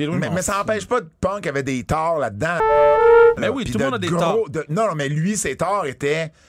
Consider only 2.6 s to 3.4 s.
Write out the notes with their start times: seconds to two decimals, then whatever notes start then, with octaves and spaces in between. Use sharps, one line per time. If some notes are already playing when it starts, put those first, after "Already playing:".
Already playing: A4
2.69 D5
2.97 A#4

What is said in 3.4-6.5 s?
Mais là. oui, tout le de monde a des gros- torts. de- non, non, mais lui, ses torts étaient